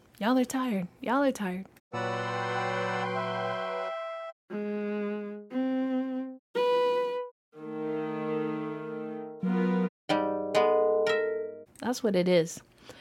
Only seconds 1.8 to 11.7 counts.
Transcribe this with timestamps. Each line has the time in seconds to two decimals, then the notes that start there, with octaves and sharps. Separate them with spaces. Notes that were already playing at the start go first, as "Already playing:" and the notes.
1.93 A#2 F#3 B4 D5 F#5 G5 C6 E6
3.15 E5
4.51 G#3
5.51 C4
6.55 B4
7.58 D#3 A3
9.43 F#3 B3 F4 A#4
10.09 G#2 G3
10.55 G#3 B3 A4
11.07 A#4 E5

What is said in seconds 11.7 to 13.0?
That's what it is.